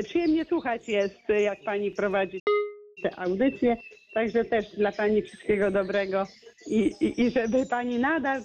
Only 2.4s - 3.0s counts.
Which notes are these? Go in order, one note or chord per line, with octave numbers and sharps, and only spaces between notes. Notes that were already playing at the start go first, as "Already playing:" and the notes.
G#4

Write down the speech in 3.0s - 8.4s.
te audycje. Także też dla pani wszystkiego dobrego i, i, i żeby pani nadal